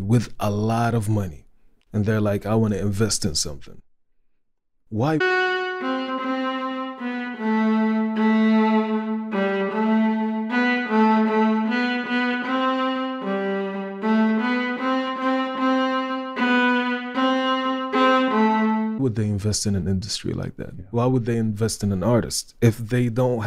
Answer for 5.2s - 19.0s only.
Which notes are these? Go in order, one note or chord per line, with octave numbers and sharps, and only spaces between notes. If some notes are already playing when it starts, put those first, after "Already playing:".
Already playing: F#4
C4
C4
B3
A3
A3
G3
A3
B3
A3
A3
B3
B3
C4
G3
A3
B3
C4
C4
C4
B3
C4
C4
A3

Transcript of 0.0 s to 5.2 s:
with a lot of money and they're like, I want to invest in something, why